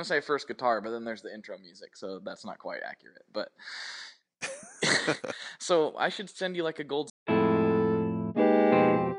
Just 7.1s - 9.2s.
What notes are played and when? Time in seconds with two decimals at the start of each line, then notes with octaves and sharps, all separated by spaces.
7.28 F2 A2 G#3 E4 A4
8.37 G#3 A#3 D#4 G4 B4
8.71 F2 B2 C4